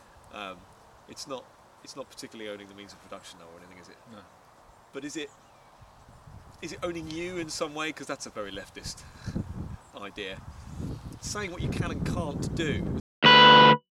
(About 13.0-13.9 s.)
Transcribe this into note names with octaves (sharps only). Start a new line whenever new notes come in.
D2 B4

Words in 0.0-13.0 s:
Um, it's not. It's not particularly owning the means of production, though, or anything, is it? no. But is it? Is it owning you in some way? Because that's a very leftist idea. Saying what you can and can't do.